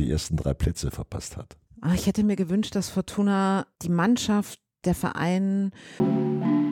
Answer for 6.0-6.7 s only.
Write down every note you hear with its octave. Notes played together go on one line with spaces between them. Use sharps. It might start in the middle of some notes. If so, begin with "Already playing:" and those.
Already playing: D3 F#3 A3 C#4 F#4
F#3 A#3 D4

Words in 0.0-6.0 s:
die ersten drei Plätze verpasst hat? Ah, Ich hätte mir gewünscht, dass Fortuna die Mannschaft, der Verein,